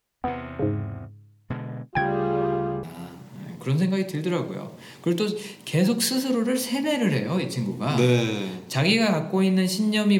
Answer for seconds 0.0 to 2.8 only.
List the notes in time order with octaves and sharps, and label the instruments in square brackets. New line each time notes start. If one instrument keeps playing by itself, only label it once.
[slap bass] E2 C3 [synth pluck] B3
[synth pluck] G#2 C#3
[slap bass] B2 D3 G#3
[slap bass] D2 C#3 A3 [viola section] G3 G#4 [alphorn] F4 [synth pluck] G5 G#6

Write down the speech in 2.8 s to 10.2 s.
예, 그런 생각이 들더라고요. 그리고 또 계속 스스로를 세뇌를 해요 이 친구가. 네. 자기가 갖고 있는 신념이